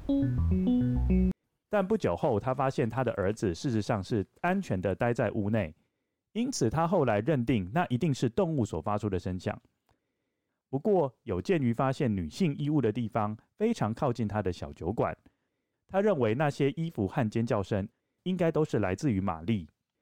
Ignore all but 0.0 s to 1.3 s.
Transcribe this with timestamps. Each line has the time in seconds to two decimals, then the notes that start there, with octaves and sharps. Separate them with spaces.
0.09 C#4
0.22 B2
0.38 E2
0.51 F#3
0.67 B3
0.81 B2
0.96 B1
1.10 F#3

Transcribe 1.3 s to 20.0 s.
但不久后，他发现他的儿子事实上是安全的待在屋内，因此他后来认定那一定是动物所发出的声响。不过，有鉴于发现女性衣物的地方非常靠近他的小酒馆，他认为那些衣服和尖叫声应该都是来自于玛丽。